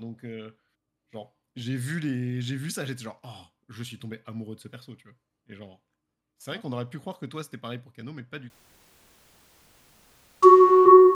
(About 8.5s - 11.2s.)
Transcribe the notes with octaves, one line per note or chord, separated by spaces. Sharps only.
F#4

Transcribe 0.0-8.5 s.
Donc, euh, genre, j'ai vu, les... j'ai vu ça, j'étais genre, oh, je suis tombé amoureux de ce perso, tu vois. Et genre, c'est vrai qu'on aurait pu croire que toi, c'était pareil pour Kano, mais pas du